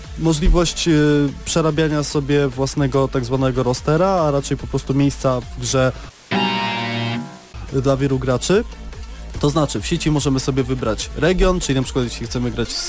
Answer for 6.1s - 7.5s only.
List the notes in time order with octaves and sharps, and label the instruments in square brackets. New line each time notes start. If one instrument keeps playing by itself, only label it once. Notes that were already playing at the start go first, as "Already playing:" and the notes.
[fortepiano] B1 G3 G#5 [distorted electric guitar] A#2 A#5